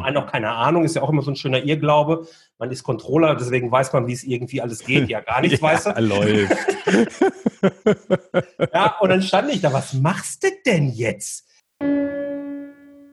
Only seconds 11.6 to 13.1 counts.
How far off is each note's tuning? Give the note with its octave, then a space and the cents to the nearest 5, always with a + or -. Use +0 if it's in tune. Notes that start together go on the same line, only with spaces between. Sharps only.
C#4 +40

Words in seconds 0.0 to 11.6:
habe noch keine Ahnung, ist ja auch immer so ein schöner Irrglaube. Man ist Controller, deswegen weiß man, wie es irgendwie alles geht. Ja, gar nichts, ja, weißt du? läuft. ja, und dann stand ich da, was machst du denn jetzt?